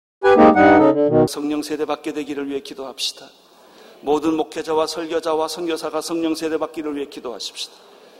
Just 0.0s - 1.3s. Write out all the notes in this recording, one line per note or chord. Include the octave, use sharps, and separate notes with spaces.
G4 B4 G#5
G#3 A#3 C4 D#4 G4
G2 G3 D#4 F#5
C#3 D#4 A4
D3
B2 D#3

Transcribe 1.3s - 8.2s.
성령 세례 받게 되기를 위해 기도합시다. 모든 목회자와 설교자와 선교사가 성령 세례 받기를 위해 기도하십시다.